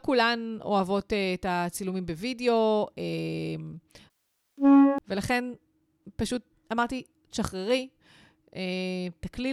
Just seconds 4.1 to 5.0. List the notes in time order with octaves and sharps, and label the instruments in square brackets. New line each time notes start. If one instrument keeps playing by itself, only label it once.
[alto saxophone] C#4